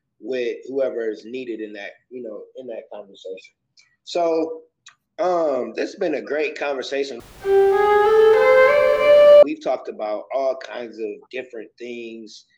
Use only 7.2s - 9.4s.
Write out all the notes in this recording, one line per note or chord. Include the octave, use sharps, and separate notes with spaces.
G4
G#4
A4
C5
D5
D5